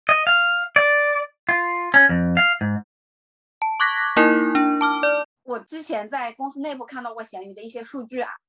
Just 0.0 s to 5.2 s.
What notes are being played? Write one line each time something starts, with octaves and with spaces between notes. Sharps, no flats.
D#5
F5
D5
F4
C#4
F2
F5
G#2
A5
C#6 D6 F#6 G#6 A#6 B6
A#3 D#4 E4 A#4
D4
A5 D6 F6
D5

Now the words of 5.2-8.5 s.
我之前在公司内部看到过闲鱼的一些数据啊，